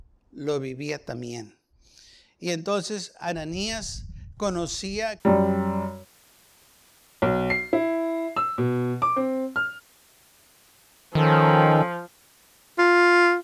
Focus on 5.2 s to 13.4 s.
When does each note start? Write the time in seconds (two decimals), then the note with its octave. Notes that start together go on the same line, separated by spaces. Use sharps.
5.25 F#2 G3
7.22 B1
7.50 C7
7.73 E4
8.36 E6
8.58 B2
9.02 D6
9.16 C4
9.56 F6
11.15 D#3 F3 C#4 A4
12.78 F4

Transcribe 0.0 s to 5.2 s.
lo vivía también. Y entonces Ananías conocía